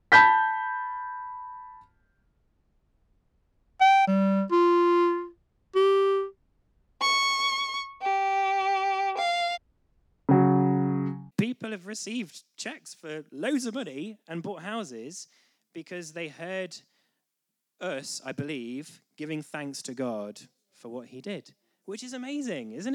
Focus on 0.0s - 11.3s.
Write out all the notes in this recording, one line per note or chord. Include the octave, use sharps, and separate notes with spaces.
A5 B5 G6 B6
G5
G3
F4
G4
C#6
G4
F5
C#3 F#3